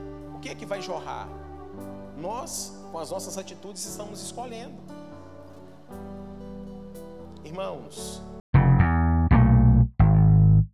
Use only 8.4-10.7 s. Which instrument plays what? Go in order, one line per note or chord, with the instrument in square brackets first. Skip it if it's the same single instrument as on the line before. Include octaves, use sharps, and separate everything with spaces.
[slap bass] F1 C#3
E2
B1 A#2 F#3 A3
G#1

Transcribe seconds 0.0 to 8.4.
o que é que vai jorrar? Nós, com as nossas atitudes, estamos escolhendo. Irmãos,